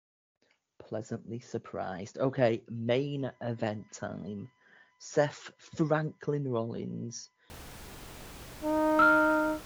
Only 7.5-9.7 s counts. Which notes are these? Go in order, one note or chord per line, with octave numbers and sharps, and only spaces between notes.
D#4
E6 F6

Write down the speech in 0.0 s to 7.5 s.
pleasantly surprised. Okay, main event time. Seth Franklin Rollins